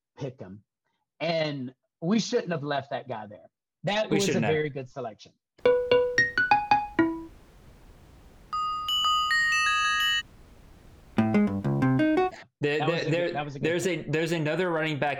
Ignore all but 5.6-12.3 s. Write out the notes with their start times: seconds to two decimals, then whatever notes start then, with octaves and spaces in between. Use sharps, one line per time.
5.66 B4
5.92 B4
6.18 A#6
6.38 F#6
6.51 G#5
6.71 G#5
6.99 E4
8.53 D#6
8.89 F#7
9.05 D#6
9.31 A#6
9.52 E7
9.66 G#6
9.85 G#6
10.00 F#7
11.18 A2
11.34 G#3
11.47 G2
11.64 C#2
11.82 C3
11.99 D#4
12.17 F#4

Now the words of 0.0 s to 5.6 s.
pick him. And we shouldn't have left that guy there. That We was a have. very good selection.